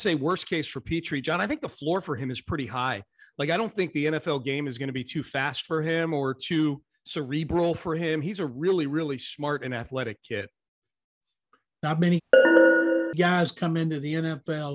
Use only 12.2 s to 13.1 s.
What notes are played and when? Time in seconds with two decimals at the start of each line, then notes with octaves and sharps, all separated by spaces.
12.33 C5
12.45 E4
12.57 C5